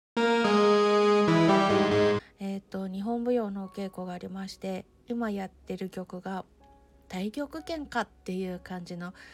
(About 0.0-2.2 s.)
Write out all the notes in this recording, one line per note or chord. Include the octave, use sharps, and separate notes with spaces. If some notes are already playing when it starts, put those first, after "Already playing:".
A#3 A#4
G#3 G#4
E3 E4
G3 G4
G#2 G#3
G#2 G#3